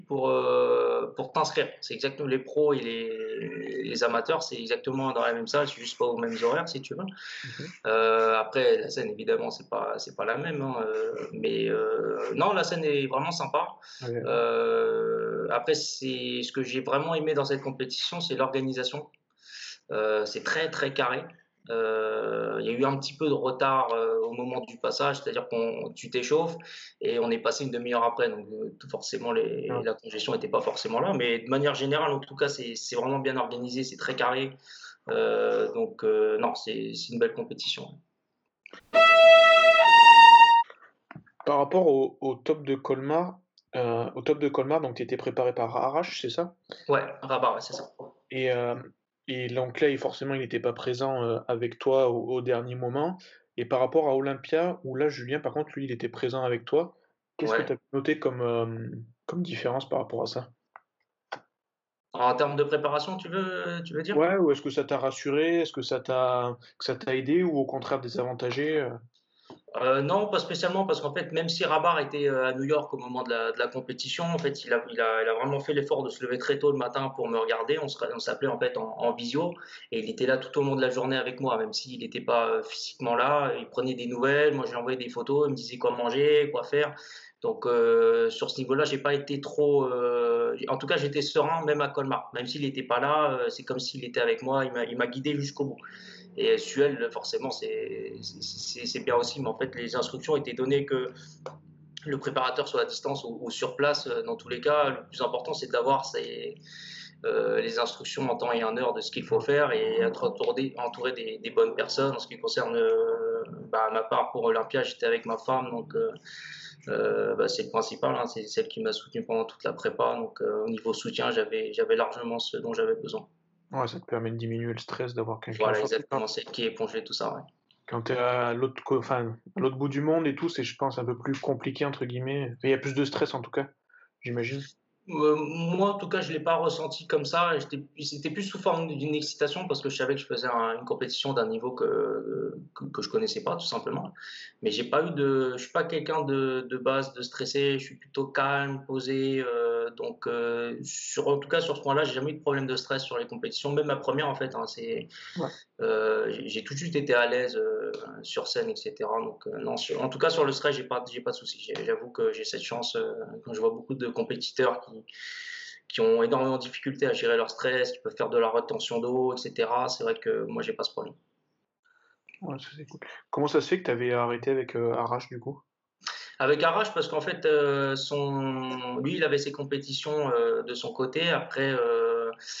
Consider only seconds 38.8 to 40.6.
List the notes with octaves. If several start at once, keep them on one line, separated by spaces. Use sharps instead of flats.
E5
A#5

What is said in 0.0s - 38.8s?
pour, pour t'inscrire. C'est exactement les pros et les, les amateurs, c'est exactement dans la même salle, c'est juste pas aux mêmes horaires, si tu veux. Mhm. Euh, après, la scène, évidemment, c'est pas, c'est pas la même, hein, euh, mais euh, non, la scène est vraiment sympa. après, c'est ce que j'ai vraiment aimé dans cette compétition, c'est l'organisation. c'est très très carré. Euh, il y a eu un petit peu de retard euh, au moment du passage, c'est-à-dire qu'on tu t'échauffes et on est passé une demi-heure après, donc euh, forcément les, la congestion n'était pas forcément là, mais de manière générale, en tout cas, c'est vraiment bien organisé, c'est très carré, donc non, c'est une belle compétition.